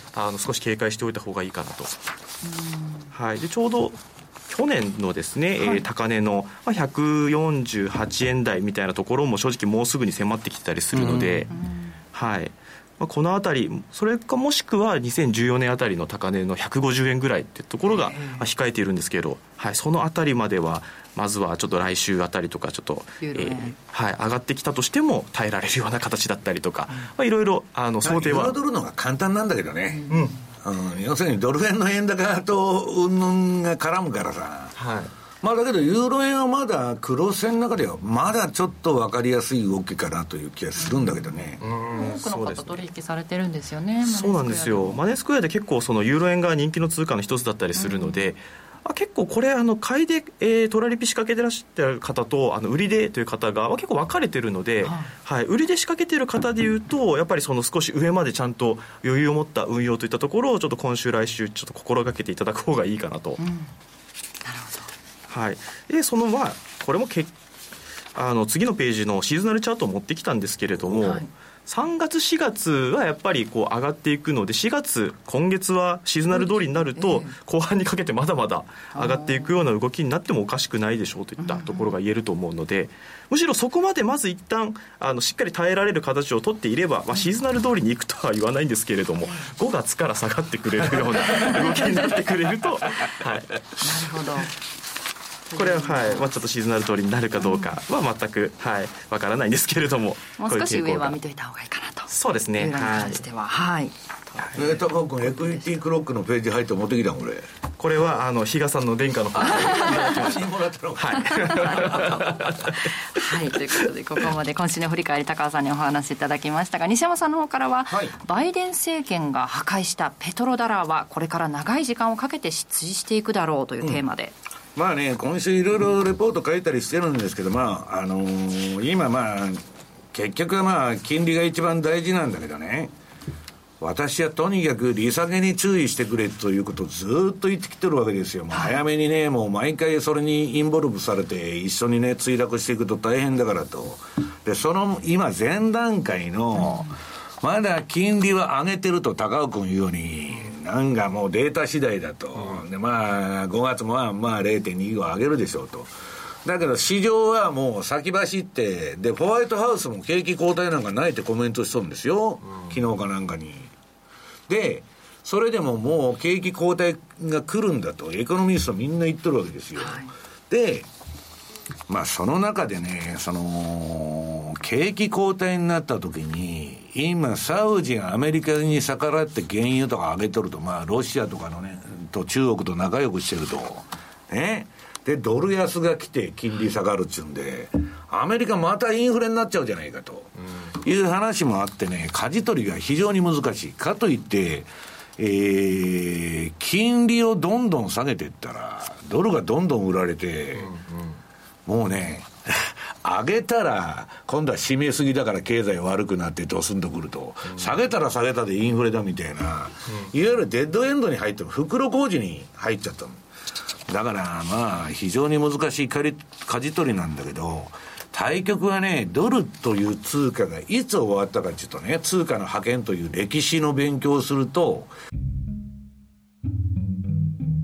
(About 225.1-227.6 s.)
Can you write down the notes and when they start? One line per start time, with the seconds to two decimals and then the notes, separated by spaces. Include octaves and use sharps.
225.12 G1 C2 C#3
225.48 G#3
226.43 F2 G#2 C4 D4
226.76 G2 F#3
227.04 G2 D#3
227.40 D#1 D#3 E3 C4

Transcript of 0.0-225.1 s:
あの少し警戒しておいた方がいいかなと。はい、でちょうど 去年のですね、えー高値のまあ148円台みたいなところも正直もうすぐに迫ってきてたりするので、はい まあ、このあたりそれかもしくは2014年あたりの高値の150円ぐらいってところがまあ控えているんですけど、はい、そのあたりまでは まずはちょっと来週あたりとかちょっと、ユーはい、上がってきたとしても耐えられるような形だったりとか、まあ、いろいろあの想定は。ドルの方が簡単なんだけどね、うん。要するにドル円の円高とうんぬんが絡むからさ、はいまあだけど、ユーロ円はまだ黒線の中では、まだちょっと分かりやすい動きかなという気がするんだけどね。多くの方取引されてるんですよねそうなんですよ。マネースクエアで結構そのユーロ円が人気の通貨の一つだったりするので、あ結構これあの買いで、えー、トラリピ仕掛けてらっしゃる方とあの売りでという方が結構分かれてるので、はい。売りで仕掛けてる方でいうとやっぱりその少し上までちゃんと余裕を持った運用といったところをちょっと今週来週ちょっと心がけていただく方がいいかなと。はい、でそのまあこれもけあの次のページのシーズナルチャートを持ってきたんですけれども、はい。3月4月はやっぱりこう上がっていくので4月今月はシーズナル通りになると、後半にかけてまだまだ上がっていくような動きになってもおかしくないでしょうといったところが言えると思うので、むしろそこまでまず一旦あのしっかり耐えられる形を取っていれば、まあ、シーズナル通りに行くとは言わないんですけれども5月から下がってくれるような動きになってくれると、はい、なる ほどこれは、はいまあ、ちょっとシーズナル通りになるかどうかは全く、はい、わからないんですけれどももう少し上は見といた方がいいかなと。そうですねに関してははい、はい。え高君エクイティクロックのページ入って持ってきたこれ。これはあの比嘉さんの殿下の方もらったのはい。はい、ということでここまで今週の振り返り高尾さんにお話しいただきましたが西山さんの方からは、はい。バイデン政権が破壊したペトロダラーはこれから長い時間をかけて失墜していくだろうというテーマで、まあね、今週いろいろレポート書いたりしてるんですけど、まあ、あのー今まあ、結局はまあ、金利が一番大事なんだけどね、私はとにかく利下げに注意してくれということをずっと言ってきてるわけですよ。もう早めにね、もう毎回それにインボルブされて一緒にね、墜落していくと大変だからと。で、その今前段階の、まだ金利は上げてると高尾君言うように、なんかもうデータ次第だと。で、まあ、5月もまあ、まあ0.25上げるでしょうと。だけど市場はもう先走って、で、ホワイトハウスも景気後退なんかないってコメントしとるんですよ。昨日かなんかに。で、それでももう景気後退が来るんだと、エコノミストみんな言ってるわけですよ。で、まあその中でね、その、景気後退になった時に、今サウジがアメリカに逆らって原油とか上げとると、まあロシアとかのね、と中国と仲良くしてると、ね。で、ドル安が来て金利下がるっちゅうんで、アメリカまたインフレになっちゃうじゃないかと、いう話もあってね、舵取りが非常に難しい。かといって、えー、金利をどんどん下げていったら、ドルがどんどん売られて、もうね、上げたら、今度は締めすぎだから経済悪くなってドスンとくると、下げたら下げたでインフレだみたいな、いわゆるデッドエンドに入ってる、袋小路に入っちゃったの。だからまあ、非常に難しいかり舵取りなんだけど、対局はね、ドルという通貨がいつ終わったかっていうとね、通貨の派遣という歴史の勉強をすると、